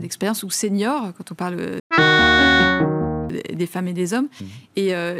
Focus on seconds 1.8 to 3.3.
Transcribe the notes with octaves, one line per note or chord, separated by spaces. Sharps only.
E4
D#3 F#4
D#2
C#4
F#3
D#3
D#2